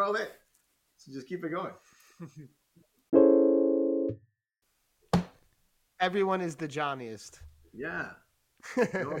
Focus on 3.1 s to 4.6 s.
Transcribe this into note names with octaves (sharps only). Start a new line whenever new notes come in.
C#4 E4 G#4 A4 C5 C#5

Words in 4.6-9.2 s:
Everyone is the Johnniest. Yeah. All